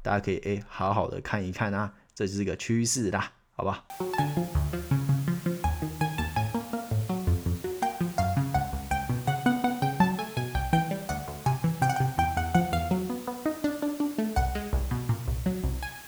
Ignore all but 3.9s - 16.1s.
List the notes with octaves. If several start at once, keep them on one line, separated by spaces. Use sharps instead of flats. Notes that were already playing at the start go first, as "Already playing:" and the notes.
Already playing: G5
F#3
A5
D3 G#5
F3
D2
F3
C#3
C#3
F3
F3
D#2 G#5
D#3
D#3 G#5
D#2 A5
A2 G#5
A#3
A#3
A2
F#3
F2
F2
F#3
A#3 G5
F3
F#2 F5
C#3
C#2 F#5
C#2
C#2 G5
B2
C#3 F#5
B3 F#5
B3 F#5
C#3 G5
F#3 A5
A3 G#5
B2 G#5
C2 G5
E3 G5
G3
D2 F#5
D2
C3 G#5
E3
C3 G5
F#5
C3 G5
E2 G5
E2 F#5
F3 F#5
E2 F5
F#3
B3
B3
D#4
D4
D4
D4
A3
C2 F#5
G#3
C2
B2
A#2
C2
F#3
C2
G#5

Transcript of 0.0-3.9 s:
大家可以诶好好的看一看啊，这是一个趋势啦，好吧？